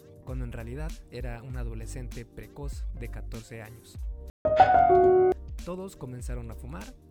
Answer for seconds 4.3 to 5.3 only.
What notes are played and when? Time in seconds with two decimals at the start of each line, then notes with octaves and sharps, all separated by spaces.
4.45 D#5
4.60 F#5
4.74 F5
4.89 F#4
5.03 F#4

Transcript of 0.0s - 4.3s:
cuando en realidad era un adolescente precoz de 14 años.